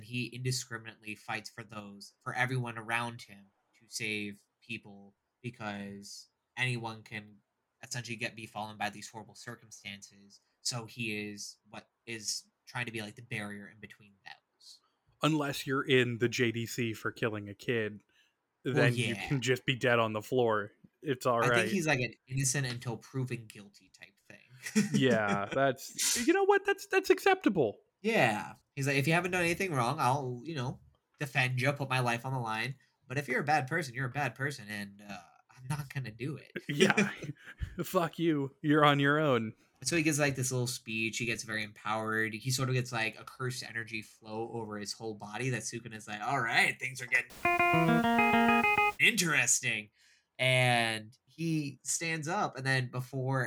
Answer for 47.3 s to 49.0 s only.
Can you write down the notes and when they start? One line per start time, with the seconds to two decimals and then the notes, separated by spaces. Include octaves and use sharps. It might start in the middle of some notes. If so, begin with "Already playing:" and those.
47.45 F4
47.59 F4
47.73 E3
47.88 A#3
48.04 A#3
48.19 G#4
48.33 A#3
48.48 G#4
48.64 G#4
48.78 G#4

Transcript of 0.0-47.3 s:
he indiscriminately fights for those for everyone around him to save people because anyone can essentially get befallen by these horrible circumstances. So he is what is trying to be like the barrier in between those. Unless you're in the JDC for killing a kid, then you yeah. can just be dead on the floor. It's all I right. think he's like an innocent until proven guilty type thing. Yeah, that's you know what? That's that's acceptable. yeah. He's like, if you haven't done anything wrong, I'll, you know, defend you, put my life on the line. But if you're a bad person, you're a bad person, and uh, I'm not gonna do it. Yeah. Fuck you. You're on your own. so he gives like this little speech. He gets very empowered. He sort of gets like a cursed energy flow over his whole body. That Sukuna's like, all right, things are getting